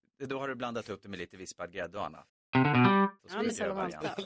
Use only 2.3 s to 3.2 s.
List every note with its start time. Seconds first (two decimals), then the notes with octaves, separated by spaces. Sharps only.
2.55 C3
2.65 D3
2.75 B2
2.84 G3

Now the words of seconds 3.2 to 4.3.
Och Ja, men varianter.